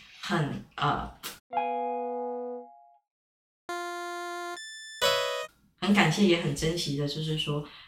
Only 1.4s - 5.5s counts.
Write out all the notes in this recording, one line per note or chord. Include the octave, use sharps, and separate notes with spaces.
B3 F5 G#5
F4
A6
B4 C#5 D#5 E5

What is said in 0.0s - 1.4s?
很呃